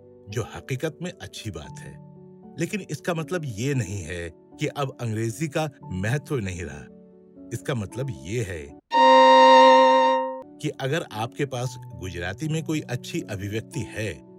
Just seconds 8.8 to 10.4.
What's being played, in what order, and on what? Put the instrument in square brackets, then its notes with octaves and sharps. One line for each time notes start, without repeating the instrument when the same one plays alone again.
[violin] C4 A#5